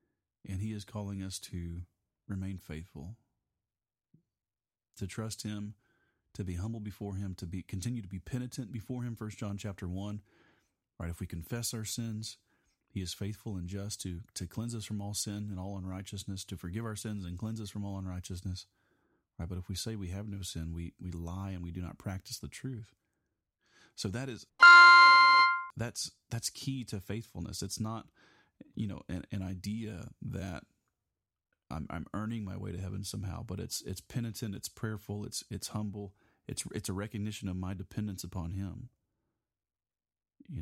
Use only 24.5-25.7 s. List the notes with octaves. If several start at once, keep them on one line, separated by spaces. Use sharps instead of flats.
C6 F6